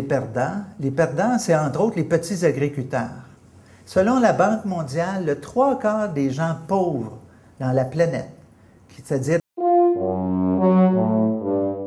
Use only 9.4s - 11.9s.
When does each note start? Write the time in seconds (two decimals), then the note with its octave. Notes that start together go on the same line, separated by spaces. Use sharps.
9.59 F4
9.96 F#2
10.58 F#3
10.93 A2
11.41 G2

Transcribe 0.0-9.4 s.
perdants. Les perdants, c'est entre autres les petits agriculteurs. Selon la Banque mondiale, le trois quarts des gens pauvres dans la planète, c'est-à-dire